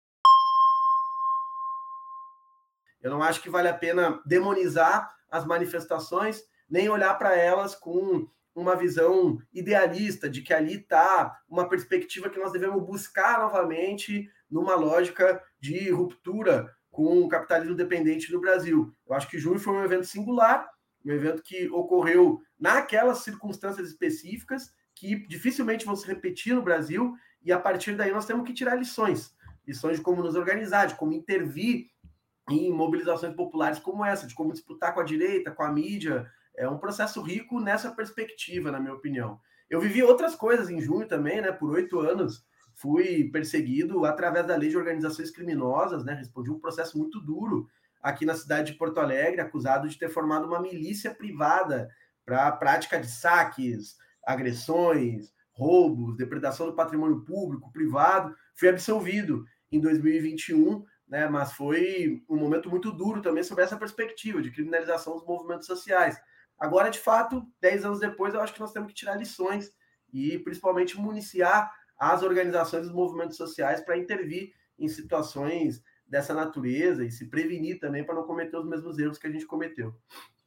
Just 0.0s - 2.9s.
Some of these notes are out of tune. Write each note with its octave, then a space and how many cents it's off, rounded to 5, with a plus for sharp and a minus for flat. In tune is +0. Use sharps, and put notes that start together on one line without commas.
C6 +25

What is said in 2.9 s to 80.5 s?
Eu não acho que vale a pena demonizar as manifestações, nem olhar para elas com uma visão idealista de que ali está uma perspectiva que nós devemos buscar novamente numa lógica de ruptura com o capitalismo dependente no Brasil. Eu acho que junho foi um evento singular, um evento que ocorreu naquelas circunstâncias específicas que dificilmente vão se repetir no Brasil e a partir daí nós temos que tirar lições, lições de como nos organizar, de como intervir em mobilizações populares como essa, de como disputar com a direita, com a mídia, é um processo rico nessa perspectiva, na minha opinião. Eu vivi outras coisas em junho também, né? Por oito anos fui perseguido através da lei de organizações criminosas, né? Respondi um processo muito duro aqui na cidade de Porto Alegre, acusado de ter formado uma milícia privada para a prática de saques, agressões, roubos, depredação do patrimônio público, privado. Fui absolvido em 2021, né? Mas foi um momento muito duro também sobre essa perspectiva de criminalização dos movimentos sociais. Agora, de fato, dez anos depois, eu acho que nós temos que tirar lições e principalmente municiar as organizações dos movimentos sociais para intervir em situações dessa natureza e se prevenir também para não cometer os mesmos erros que a gente cometeu.